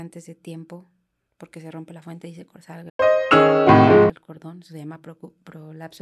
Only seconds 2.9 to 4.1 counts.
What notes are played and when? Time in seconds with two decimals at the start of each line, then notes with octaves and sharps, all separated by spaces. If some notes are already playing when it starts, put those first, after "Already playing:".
2.99 C5 D#5
3.31 D#3 C#4 G#4 E6 F7
3.66 A2 C3 D#3 F#4
3.87 G#2 F3 G#3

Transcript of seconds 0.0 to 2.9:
antes de tiempo, porque se rompe la fuente y se salga